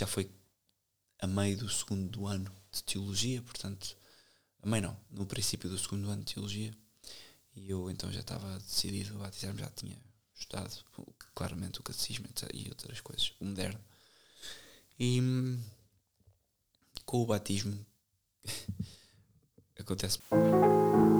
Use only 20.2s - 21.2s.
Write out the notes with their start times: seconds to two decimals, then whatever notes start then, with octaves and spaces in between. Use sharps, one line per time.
20.32 A2 E3 C5
20.52 F#4
20.62 G#4
20.93 A2 E3 F#4